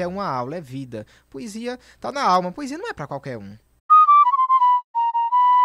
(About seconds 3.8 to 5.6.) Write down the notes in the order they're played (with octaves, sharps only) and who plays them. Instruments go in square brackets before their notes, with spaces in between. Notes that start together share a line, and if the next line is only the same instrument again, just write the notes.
[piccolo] D#6
D6
B5
C#6
C6
C6
B5
A#5
A#5
B5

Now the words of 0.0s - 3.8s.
é uma aula, é vida. Poesia tá na alma, poesia não é para qualquer um.